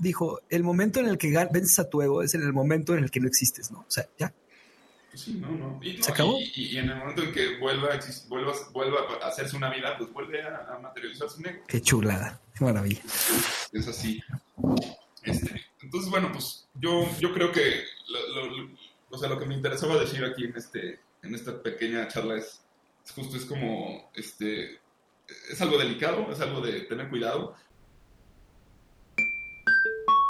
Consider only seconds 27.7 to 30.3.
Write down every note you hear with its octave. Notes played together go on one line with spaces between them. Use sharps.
D7
G6
A4
C#6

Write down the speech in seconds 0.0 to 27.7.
Dijo: el momento en el que vences a tu ego es en el momento en el que no existes, ¿no? O sea, ya pues sí, no, no. Y, ¿Se acabó? Y, en el momento en que vuelva a, vuelva, vuelva a hacerse una vida, pues vuelve a, materializar su negro. Qué chulada, qué maravilla. Es, así. Este, entonces, bueno, pues yo, yo creo que lo, o sea, lo que me interesaba decir aquí en, este, en esta pequeña charla es, justo es como, este, es algo delicado, es algo de tener cuidado.